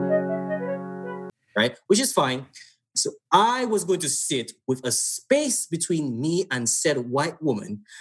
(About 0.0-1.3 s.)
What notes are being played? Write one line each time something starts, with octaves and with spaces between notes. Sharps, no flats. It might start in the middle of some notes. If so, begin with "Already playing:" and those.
Already playing: C#3 F#3 C#4 F#4
D#5
E5
D#5
B4
C#5
B4